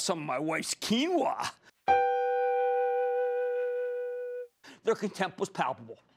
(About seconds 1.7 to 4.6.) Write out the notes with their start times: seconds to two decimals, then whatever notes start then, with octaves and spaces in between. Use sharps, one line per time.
1.88 B4 G5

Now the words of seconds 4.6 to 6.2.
Their contempt was palpable.